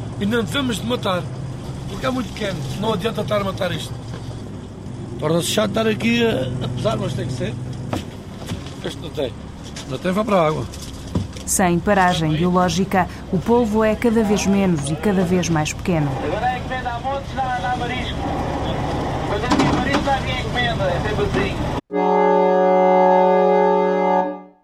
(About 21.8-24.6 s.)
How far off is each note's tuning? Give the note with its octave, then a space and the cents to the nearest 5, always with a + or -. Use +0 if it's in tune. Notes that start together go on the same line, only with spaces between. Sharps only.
F#3 +0 D4 +20 G#4 +0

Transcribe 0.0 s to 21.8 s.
E não devemos de matar. Porque é muito pequeno. Não adianta estar a matar isto. Torna-se chato estar aqui a, pesar, mas tem que ser. Este não tem. Não tem, vai para a água. Sem paragem biológica, o polvo é cada vez menos e cada vez mais pequeno. Montes, não há marisco. É marisco, há quem encomenda. É sempre assim.